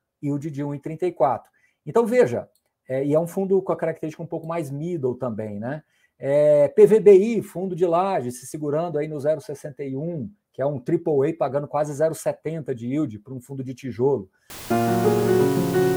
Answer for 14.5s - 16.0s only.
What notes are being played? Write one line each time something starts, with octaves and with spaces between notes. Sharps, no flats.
A#2 F4
F#3 F#4
A#2 G#4
F#3
F#4
C#3
F3
C#3 F#4